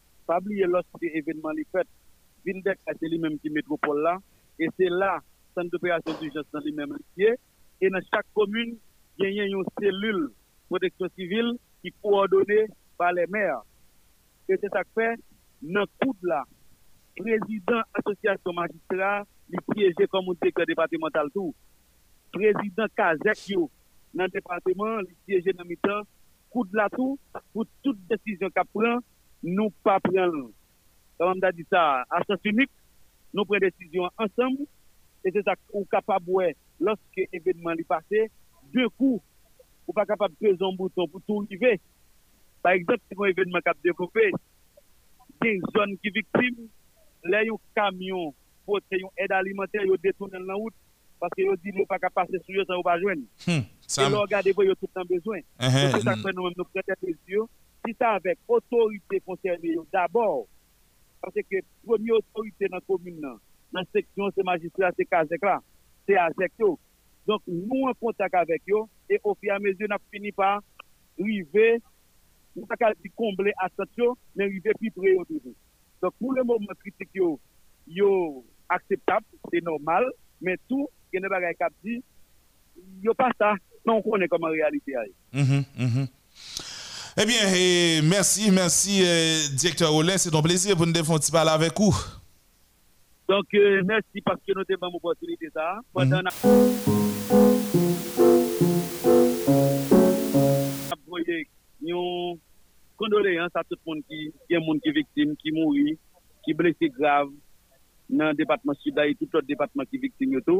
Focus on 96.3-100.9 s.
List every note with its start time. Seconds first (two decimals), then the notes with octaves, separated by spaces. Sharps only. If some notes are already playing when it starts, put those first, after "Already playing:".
96.44 G#3 B3
96.87 G#2
97.30 G#3 B3
97.74 F3
98.17 B3 F4 A4
98.61 F3
99.04 B3 F4 A4
99.47 C#3
99.91 F#3 A3 C#4
100.34 C#3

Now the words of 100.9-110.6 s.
ap voye, yon kondole yon sa tout moun ki, yon moun ki viktim, ki mouri, qui blessé grave dans le département sud et tout autre département qui est victime.